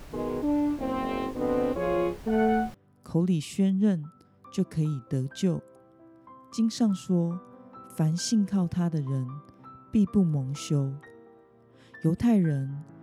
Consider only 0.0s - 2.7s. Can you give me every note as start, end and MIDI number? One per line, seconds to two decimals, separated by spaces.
0.12 0.39 47
0.12 0.39 51
0.12 0.39 56
0.42 0.73 62
0.79 1.28 30
0.79 1.28 60
1.35 1.72 47
1.35 1.72 50
1.35 1.72 59
1.35 1.72 60
1.75 2.10 35
1.75 2.10 53
1.75 2.10 65
1.75 2.10 68
1.75 2.10 73
2.27 2.63 57
2.27 2.63 78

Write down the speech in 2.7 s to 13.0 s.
口里宣认，就可以得救。经上说：“凡信靠他的人，必不蒙羞。”犹太人